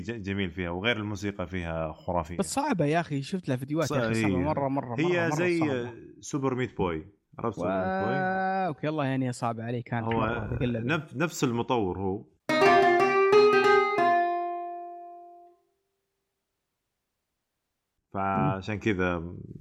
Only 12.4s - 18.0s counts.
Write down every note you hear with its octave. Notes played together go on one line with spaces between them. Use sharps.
D#4
G4
F4
F4
G4
G#4
G4
G#4
F4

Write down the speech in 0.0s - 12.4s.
جميل فيها وغير الموسيقى فيها خرافية. بس صعبة يا أخي شفت لها فيديوهات يا أخي ص- صعبة هي- مرة مرة هي مرة مرة زي صعبة. Super Meat Boy. عرفت Super Meat Boy؟ okay والله يعني صعبه علي كانت هو نفس المطور هو